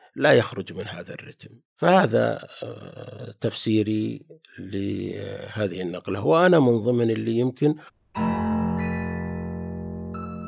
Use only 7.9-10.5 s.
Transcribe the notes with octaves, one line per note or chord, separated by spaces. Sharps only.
F1 A3 A#5 B5 E7
A6 B6 D#7
E6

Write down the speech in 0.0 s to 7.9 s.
لا يخرج من هذا الرتم. فهذا آه، تفسيري لهذه النقلة وأنا من ضمن اللي يمكن